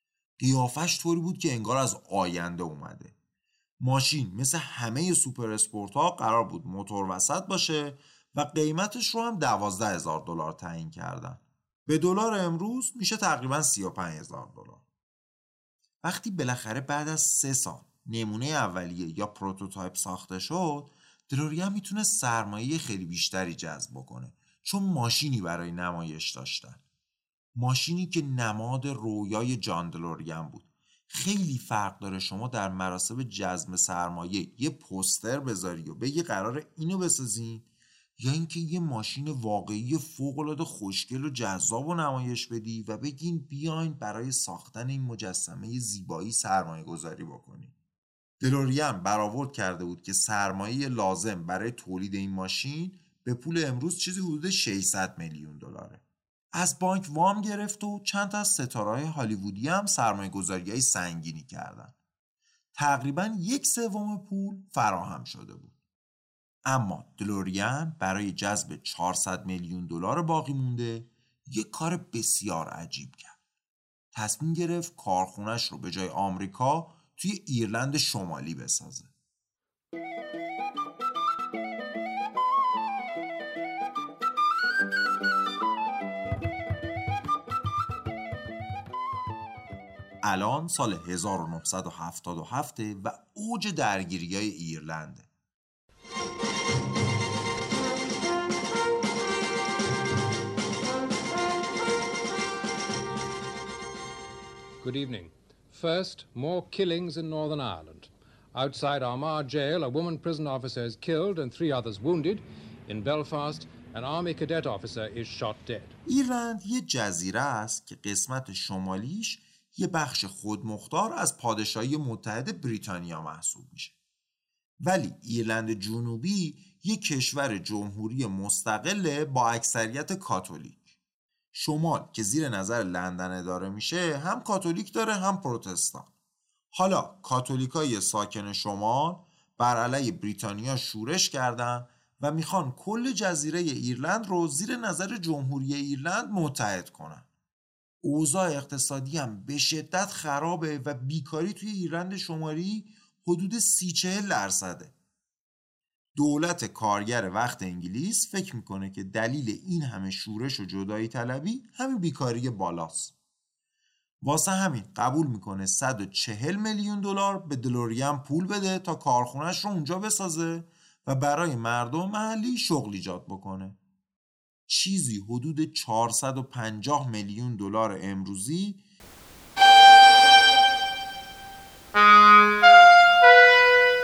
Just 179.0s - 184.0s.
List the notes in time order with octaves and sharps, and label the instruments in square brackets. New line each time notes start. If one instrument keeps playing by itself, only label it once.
[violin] G5
[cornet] G#3
F5
B4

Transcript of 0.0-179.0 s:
قیافش طوری بود که انگار از آینده اومده. ماشین مثل همه سوپر اسپورت ها قرار بود موتور وسط باشه و قیمتش رو هم دوازده هزار دلار تعیین کردن. به دلار امروز میشه تقریبا 35 هزار دلار. وقتی بالاخره بعد از سه سال نمونه اولیه یا prototype ساخته شد دلوریان می‌تونه سرمایه خیلی بیشتری جذب بکنه. چون ماشینی برای نمایش داشتن. ماشینی که نماد رویای جان دلوریان بود. خیلی فرق داره شما در مراسم جذب سرمایه یه پوستر بذاری و بگی قرار اینو بسازین یا اینکه یه ماشین واقعی فوقالعاده خوشگل و جذاب و نمایش بدی و بگین بیاین برای ساختن این مجسمه زیبایی سرمایه گذاری بکنیم دلوریان برآورد کرده بود که سرمایه لازم برای تولید این ماشین به پول امروز چیزی حدود 600 میلیون دلاره. از بانک وام گرفت و چند تا از ستارهای هالیوودی هم سرمایه گذاری سنگینی کردن. تقریبا یک سوم پول فراهم شده بود. اما دلوریان برای جذب 400 میلیون دلار باقی مونده یک کار بسیار عجیب کرد. تصمیم گرفت کارخونش رو به جای آمریکا توی ایرلند شمالی بسازه الان سال 1977 و اوج درگیری های ایرلنده Good evening. First, more killings in Northern Ireland. Outside Armagh jail, a woman prison officer is killed and three others wounded. In Belfast, an army cadet officer is shot dead. ایرلند یه جزیره است که قسمت شمالیش یه بخش خودمختار از پادشاهی متحد بریتانیا محسوب میشه. ولی ایرلند جنوبی یک کشور جمهوری مستقله با اکثریت کاتولیک. شمال که زیر نظر لندن اداره میشه هم کاتولیک داره هم پروتستان. حالا کاتولیکای ساکن شمال بر علیه بریتانیا شورش کردن و می‌خوان کل جزیره ایرلند رو زیر نظر جمهوری ایرلند متحد کنن. اوضاع اقتصادی هم به شدت خرابه و بیکاری توی ایرلند شمالی حدود سی چهل درصده. دولت کارگر وقت انگلیس فکر می‌کنه که دلیل این همه شورش و جدایی طلبی همین بیکاری بالاست. واسه همین قبول می‌کنه 140 میلیون دلار به دلوریان پول بده تا کارخونش رو اونجا بسازه و برای مردم محلی شغل ایجاد بکنه. چیزی حدود 450 میلیون دلار امروزی